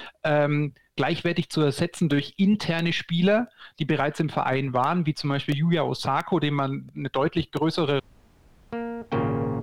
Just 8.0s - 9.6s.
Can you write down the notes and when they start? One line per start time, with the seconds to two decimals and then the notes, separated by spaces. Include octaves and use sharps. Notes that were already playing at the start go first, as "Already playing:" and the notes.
8.73 A#3
9.12 G#1 A#2 C#3 A#3 G5